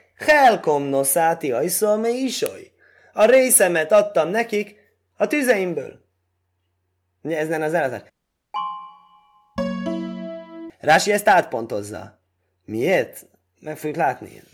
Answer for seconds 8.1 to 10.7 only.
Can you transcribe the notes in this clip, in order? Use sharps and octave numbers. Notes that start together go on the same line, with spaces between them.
G#5 C6 C#6
F#3 A#3 C#5
E4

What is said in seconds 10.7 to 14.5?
Rási ezt átpontozza. Miért? Meg fogjuk látni.